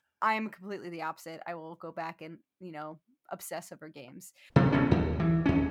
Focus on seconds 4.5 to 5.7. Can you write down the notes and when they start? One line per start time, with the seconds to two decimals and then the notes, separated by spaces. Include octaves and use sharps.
4.56 C3
4.72 D1 A#1 B3 C#4
4.91 D#2
5.20 E3
5.46 D#2 C#4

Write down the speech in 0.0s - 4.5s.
I am completely the opposite. I will go back and you know obsess over games.